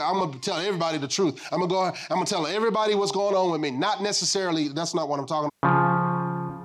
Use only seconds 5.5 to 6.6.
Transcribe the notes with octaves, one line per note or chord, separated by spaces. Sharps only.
C#3 F3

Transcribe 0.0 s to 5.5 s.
I'm gonna tell everybody the truth. I'm gonna go, I'm gonna tell everybody what's going on with me. Not necessarily, that's not what I'm talking